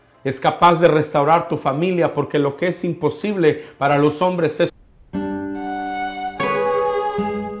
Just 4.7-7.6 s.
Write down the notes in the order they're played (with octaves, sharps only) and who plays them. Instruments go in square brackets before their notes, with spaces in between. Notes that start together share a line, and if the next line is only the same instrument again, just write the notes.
[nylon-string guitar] G3 D4
[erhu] F#5
[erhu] G#4 [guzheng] B4 C#5
[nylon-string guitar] G#3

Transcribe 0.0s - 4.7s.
es capaz de restaurar tu familia, porque lo que es imposible para los hombres es